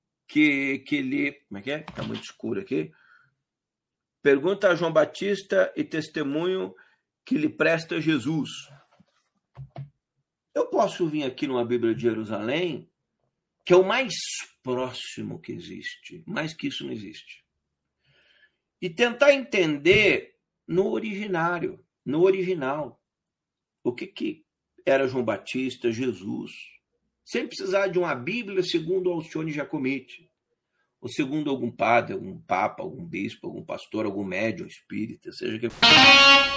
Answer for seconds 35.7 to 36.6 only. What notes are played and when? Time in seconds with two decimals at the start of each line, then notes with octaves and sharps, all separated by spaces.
35.83 A#3
35.91 D#4
35.98 C4
36.05 C#4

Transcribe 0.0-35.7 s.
que, que ele. Como é que é? Está muito escuro aqui. Pergunta a João Batista e testemunho que lhe presta Jesus. Eu posso vir aqui numa Bíblia de Jerusalém, que é o mais próximo que existe. Mais que isso não existe. E tentar entender no originário, no original, o que, que era João Batista, Jesus, sem precisar de uma Bíblia segundo Alcione Jacomite ou segundo algum padre, algum papa, algum bispo, algum pastor, algum médium espírita, seja quem